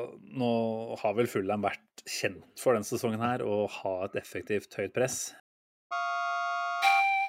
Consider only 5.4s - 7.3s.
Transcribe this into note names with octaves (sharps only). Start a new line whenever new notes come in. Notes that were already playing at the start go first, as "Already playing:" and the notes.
F5 C#6 D#6
G5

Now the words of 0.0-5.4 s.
nå har vel Fulham vært kjent for denne sesongen her å ha et effektivt høyt press.